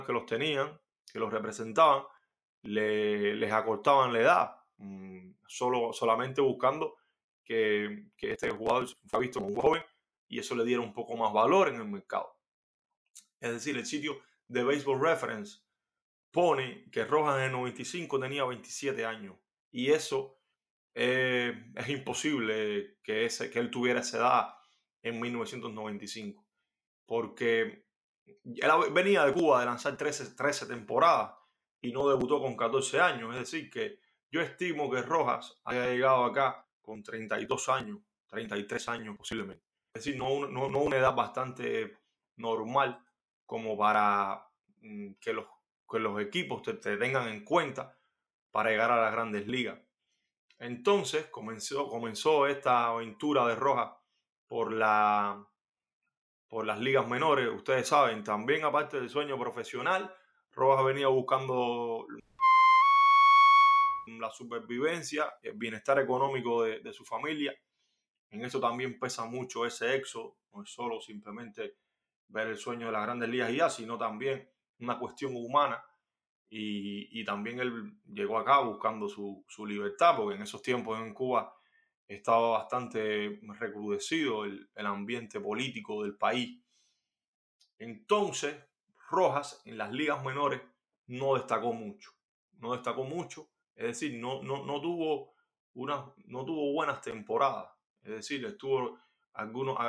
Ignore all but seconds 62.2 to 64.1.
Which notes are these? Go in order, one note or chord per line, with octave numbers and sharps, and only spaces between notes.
C6
C#6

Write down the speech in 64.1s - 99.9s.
la supervivencia, el bienestar económico de, su familia. En eso también pesa mucho ese éxodo, no es solo simplemente ver el sueño de las grandes ligas y ya, sino también una cuestión humana. Y, también él llegó acá buscando su, libertad, porque en esos tiempos en Cuba estaba bastante recrudecido el, el ambiente político del país. Entonces, Rojas en las ligas menores no destacó mucho no destacó mucho, es decir, no, no, no, tuvo, no tuvo buenas temporadas, es decir, estuvo algunos,